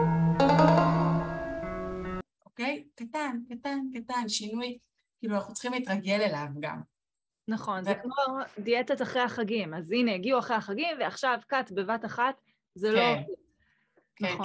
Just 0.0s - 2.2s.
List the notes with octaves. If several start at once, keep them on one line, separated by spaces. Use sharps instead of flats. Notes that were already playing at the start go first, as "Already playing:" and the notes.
Already playing: E3 A#4
E3 C#4
D4
D#4
E4
C#4 F4
E4
F#3
F#3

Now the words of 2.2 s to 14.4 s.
אוקיי? קטן, קטן, קטן, שינוי. כאילו, אנחנו צריכים להתרגל אליו גם. נכון, זה כמו דיאטת אחרי החגים. אז הנה, הגיעו אחרי החגים, ועכשיו קאט בבת אחת, זה לא... כן. כן, נכון.